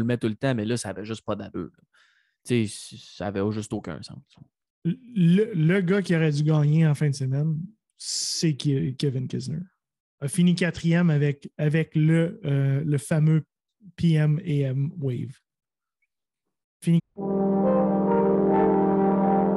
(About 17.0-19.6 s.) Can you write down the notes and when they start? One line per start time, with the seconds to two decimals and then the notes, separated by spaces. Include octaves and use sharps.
17.19 F2 D#3 G3
17.63 C5
18.07 A#4
18.52 A4
18.95 G4